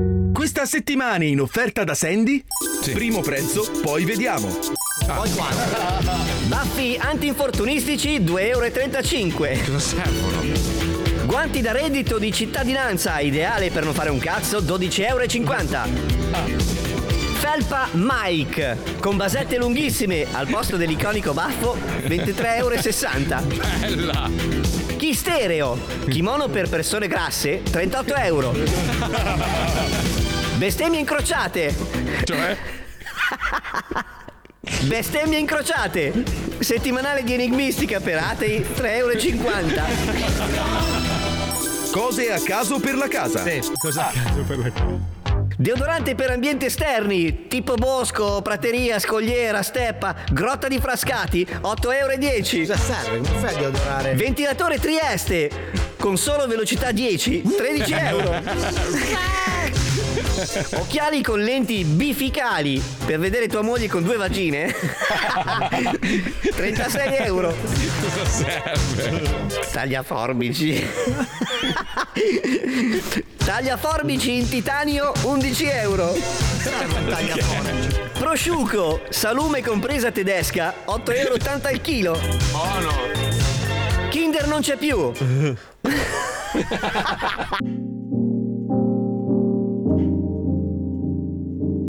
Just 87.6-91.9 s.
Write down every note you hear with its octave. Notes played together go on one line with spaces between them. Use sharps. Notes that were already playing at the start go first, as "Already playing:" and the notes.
Already playing: A#2 G3 C4
A#2 G3 C4
A#2 G3 C4
A#2 G3 C4
F2 D3 G3 C4 D#4
F2 D3 G3 C4 D#4
F2 D3 G3 C4 D#4
F2 D3 G3 C4 D#4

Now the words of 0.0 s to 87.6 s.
Questa settimana in offerta da Sandy? Primo prezzo, poi vediamo. Baffi antinfortunistici 2,35 euro. Cosa servono? Guanti da reddito di cittadinanza, ideale per non fare un cazzo, 12,50 euro. Felpa Mike, con basette lunghissime, al posto dell'iconico baffo, 23,60 euro. Bella! Chi stereo, kimono per persone grasse, 38 euro. Bestemmie incrociate. Cioè? Bestemmie incrociate. Settimanale di enigmistica per atei, 3,50 euro. Cose a caso per la casa. Cosa a caso per la Deodorante per ambienti esterni, tipo bosco, prateria, scogliera, steppa, grotta di frascati, 8,10 euro. Cosa serve? Come fai a deodorare? Ventilatore Trieste, con solo velocità 10, 13 euro. Occhiali con lenti bifocali per vedere tua moglie con due vagine, 36 euro. Cosa serve? Taglia forbici. Taglia forbici in titanio 11 euro. Prosciuco, salume compresa tedesca 8,80 euro al chilo. Buono! Kinder non c'è più.